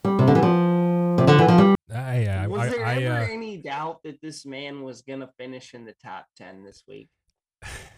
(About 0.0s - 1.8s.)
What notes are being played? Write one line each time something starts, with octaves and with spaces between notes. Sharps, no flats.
G3
C3
D3
E3
F3
C3
D3
E3
F3
G3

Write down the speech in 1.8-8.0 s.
I uh, was I, there I, ever uh, any doubt that this man was gonna finish in the top ten this week?